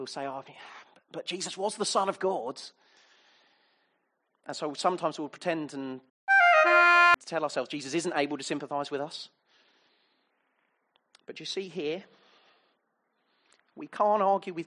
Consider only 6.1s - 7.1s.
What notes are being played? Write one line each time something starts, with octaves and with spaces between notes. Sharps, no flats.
G5
F5
D#5
F4